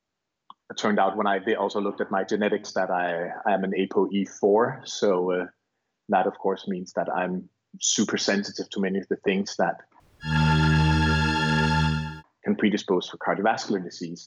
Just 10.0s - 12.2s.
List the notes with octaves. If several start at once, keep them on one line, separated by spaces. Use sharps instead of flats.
D#2 A5 F6 G#6